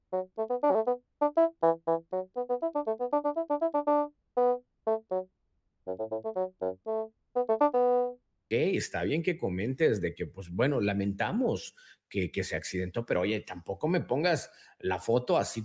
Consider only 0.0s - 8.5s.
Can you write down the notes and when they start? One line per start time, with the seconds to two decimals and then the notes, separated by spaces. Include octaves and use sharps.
0.12 F#3
0.38 A3
0.50 B3
0.63 D4
0.71 F#3
0.75 A3
0.87 B3
1.21 D4
1.37 E4
1.63 E3
1.87 E3
2.12 F#3
2.36 B3
2.49 B3
2.62 E4
2.75 D4
2.87 A3
3.00 B3
3.13 D4
3.25 D4
3.36 E4
3.50 D4
3.61 E4
3.74 D4
3.87 D4
4.37 B3
4.87 A3
5.11 F#3
5.87 F#2
5.99 A2
6.11 A2
6.24 A3
6.36 F#3
6.61 F#2
6.87 A3
7.36 B3
7.49 A3
7.61 D4
7.74 B3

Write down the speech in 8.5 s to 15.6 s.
está bien que comentes de que, pues bueno, lamentamos que, que, se accidentó, pero oye, tampoco me pongas la foto así